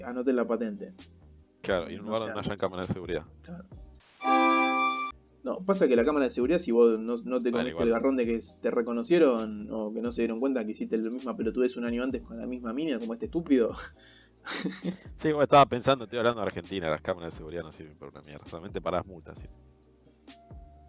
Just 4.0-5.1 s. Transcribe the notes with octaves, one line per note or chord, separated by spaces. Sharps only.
C4 E4 G4 D6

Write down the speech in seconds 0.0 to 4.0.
anoten la patente. Claro, y en un lugar donde no hayan cámara de seguridad. Claro.